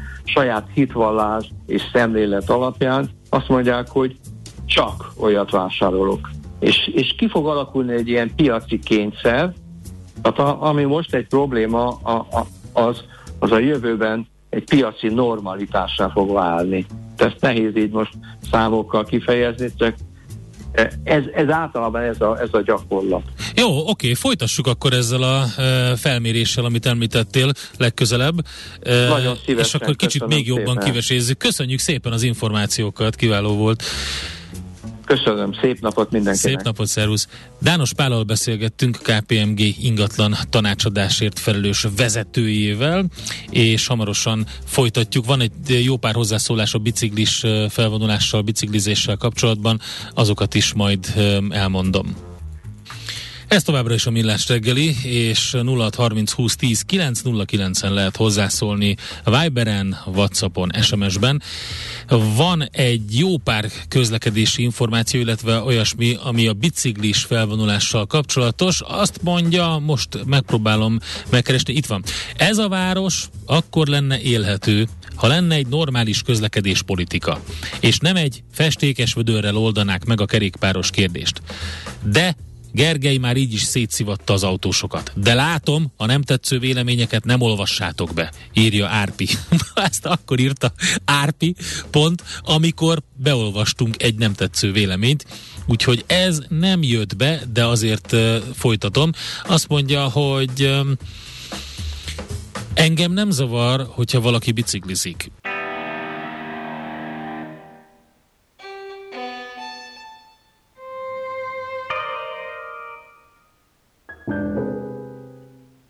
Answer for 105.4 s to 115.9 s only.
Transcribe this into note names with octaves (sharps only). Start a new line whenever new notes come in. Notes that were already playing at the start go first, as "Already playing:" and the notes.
D#2 G3 B3 E5
G4
B3
A5
C5
A#4 D5 D#5
G#6
E1 D4 G6
C3 G#4 B4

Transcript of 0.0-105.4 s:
saját hitvallás és szemlélet alapján azt mondják, hogy csak olyat vásárolok. És, és ki fog alakulni egy ilyen piaci kényszer, tehát a, ami most egy probléma, a, a, az, az a jövőben egy piaci normalitásra fog válni. Ezt nehéz így most számokkal kifejezni, csak ez, ez általában ez a, ez a gyakorlat. Jó, oké, folytassuk akkor ezzel a e, felméréssel, amit említettél legközelebb. E, Nagyon szívesen. És akkor kicsit még jobban szépen. kivesézzük. Köszönjük szépen az információkat, kiváló volt. Köszönöm, szép napot mindenkinek. Szép napot, szervusz. Dános Pállal beszélgettünk, KPMG ingatlan tanácsadásért felelős vezetőjével, és hamarosan folytatjuk. Van egy jó pár hozzászólás a biciklis felvonulással, biciklizéssel kapcsolatban, azokat is majd elmondom. Ez továbbra is a Millás reggeli, és 0630 20 10 909 en lehet hozzászólni Viberen, Whatsappon, SMS-ben. Van egy jó pár közlekedési információ, illetve olyasmi, ami a biciklis felvonulással kapcsolatos. Azt mondja, most megpróbálom megkeresni, itt van. Ez a város akkor lenne élhető, ha lenne egy normális közlekedés politika, és nem egy festékes vödörrel oldanák meg a kerékpáros kérdést. De Gergely már így is szétszivatta az autósokat. De látom, a nem tetsző véleményeket nem olvassátok be, írja Árpi. Ezt akkor írta Árpi, pont, amikor beolvastunk egy nem tetsző véleményt. Úgyhogy ez nem jött be, de azért uh, folytatom. Azt mondja, hogy um, Engem nem zavar, hogyha valaki biciklizik.